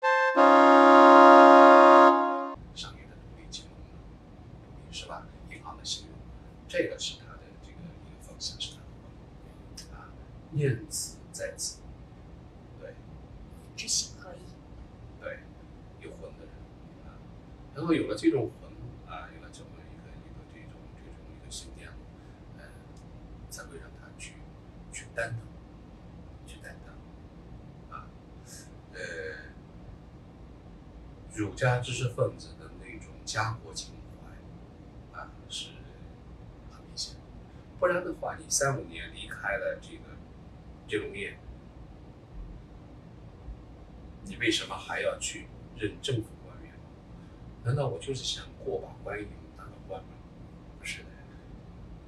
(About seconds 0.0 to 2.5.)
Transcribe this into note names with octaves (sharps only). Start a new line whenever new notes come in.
C5 A5
C#4 D#4 F4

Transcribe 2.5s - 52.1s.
商业的独立金融是吧？银行的信用，这个是他的这个一个方向，是他的啊，念兹在兹，对知行合一。对，有魂的人啊，然后有了这种魂啊，有了这么一个一个这种这种一个信念，呃，才会让他去去担当，去担当啊，呃，儒家知识分子的那种家国情怀啊，是很明显。不然的话，你三五年离开了这个这种业，你为什么还要去任政府官员？难道我就是想过把官瘾当个官吗？不是的，